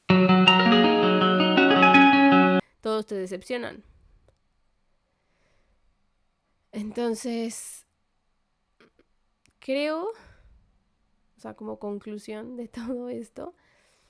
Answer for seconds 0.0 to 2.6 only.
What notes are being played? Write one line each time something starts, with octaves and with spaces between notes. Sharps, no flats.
F#3
F#3
F#3 A#5
A#4
A#3
G#4
D#4
F#3
F#3
D#4
C#4 F#4
G#4
F#3
G#5
C#4 G#5
C#4
F#3